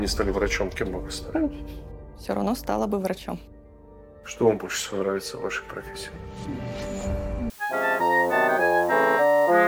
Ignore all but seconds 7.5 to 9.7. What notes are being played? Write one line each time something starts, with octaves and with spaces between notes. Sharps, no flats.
G#5
C3 F3 G#3 C#4
A5
F2 A#5
C3 D#3 F#3 B3 A5
G5
F2 G#5
C#3 E3 A3 C4 A#5
D3
F3 G#3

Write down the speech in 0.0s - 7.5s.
не стали врачом, кем бы вы стали? Все равно стала бы врачом. Что вам больше всего нравится в вашей профессии?